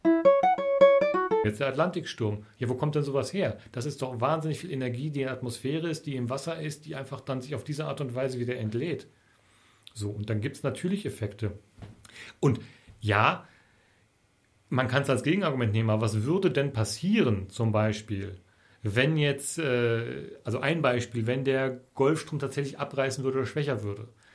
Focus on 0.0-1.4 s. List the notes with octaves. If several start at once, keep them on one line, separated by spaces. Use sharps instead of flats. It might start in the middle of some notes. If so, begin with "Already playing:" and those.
E4
C#5
F#5
C#5
C#5
D5
F#4
A4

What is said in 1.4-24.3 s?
Jetzt der Atlantiksturm. Ja, wo kommt denn sowas her? Das ist doch wahnsinnig viel Energie, die in der Atmosphäre ist, die im Wasser ist, die einfach dann sich auf diese Art und Weise wieder entlädt. So, und dann gibt es natürlich Effekte. Und ja, man kann es als Gegenargument nehmen, aber was würde denn passieren, zum Beispiel, wenn jetzt, äh, also ein Beispiel, wenn der Golfstrom tatsächlich abreißen würde oder schwächer würde?